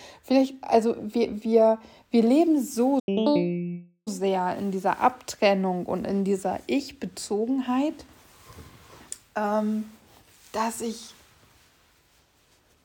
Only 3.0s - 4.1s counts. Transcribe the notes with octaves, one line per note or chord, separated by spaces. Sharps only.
G3
A3
D4
F3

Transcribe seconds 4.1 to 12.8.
sehr in dieser Abtrennung und in dieser Ich-Bezogenheit, ähm, dass ich